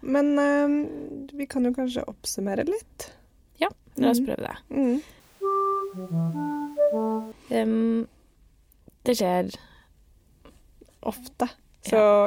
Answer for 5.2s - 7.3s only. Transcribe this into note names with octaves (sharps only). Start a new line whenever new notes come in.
G4
F#3
E3
D4
D5
A3